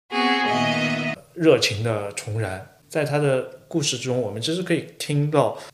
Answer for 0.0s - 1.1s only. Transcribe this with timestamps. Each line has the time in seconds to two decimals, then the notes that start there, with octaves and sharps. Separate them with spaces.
0.11 B3 C4 F#4 G#4
0.48 A#2 D#3 B3 D#5 E5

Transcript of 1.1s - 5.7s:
热情的重燃，在他的故事中，我们其实可以听到